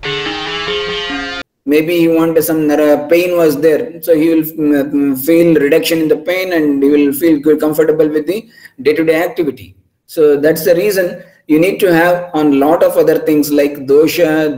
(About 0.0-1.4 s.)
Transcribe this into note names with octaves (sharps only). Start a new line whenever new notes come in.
D3 G#4
D#3 D#4
E3 G#4
F3 G#4
F3 G#4
C#4